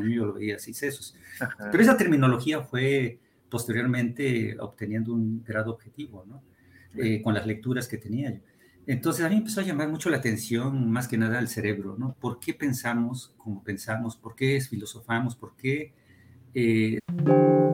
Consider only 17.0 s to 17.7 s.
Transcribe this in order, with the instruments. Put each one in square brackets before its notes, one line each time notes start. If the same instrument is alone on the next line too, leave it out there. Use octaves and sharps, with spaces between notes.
[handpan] F3
D3
[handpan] E3 [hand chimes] D4 G4 C5 G5